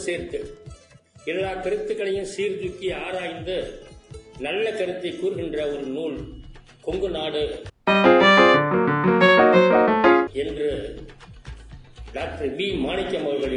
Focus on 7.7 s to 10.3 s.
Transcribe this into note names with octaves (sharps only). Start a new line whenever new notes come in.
G3 D#5
C4 F4 G#4
G3 D5
C4 F4 G#4
D3
F#3 A#3
D3
F#3 A#3
F#3 C#5
A#3 D#4 F#4
F#3 C5
A#3 D#4 F#4
A3
C#4 F4 G#4 C#5